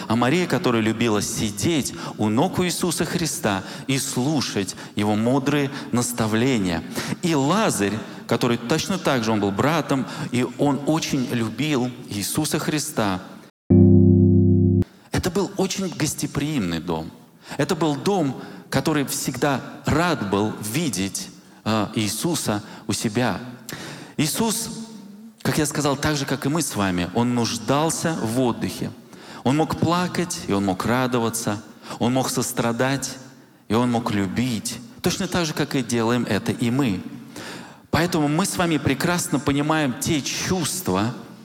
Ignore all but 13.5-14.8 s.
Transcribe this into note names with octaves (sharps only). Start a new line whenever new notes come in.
G2 E3 G3 C4 F4